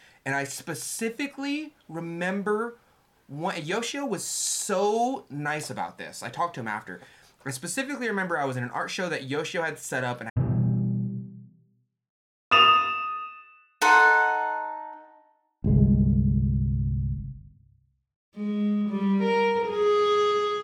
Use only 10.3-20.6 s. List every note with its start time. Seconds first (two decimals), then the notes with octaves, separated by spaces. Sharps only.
10.37 B2 E3 G3
12.51 D#6 A6 E7 F7
13.82 D#4 A4 F#5 C6
15.64 G1 C2 G#3
18.36 G#3
18.88 G3
19.23 A#4
19.68 G#4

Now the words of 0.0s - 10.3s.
And I specifically remember one, Yoshio was so nice about this. I talked to him after. I specifically remember I was in an art show that Yoshio had set up, and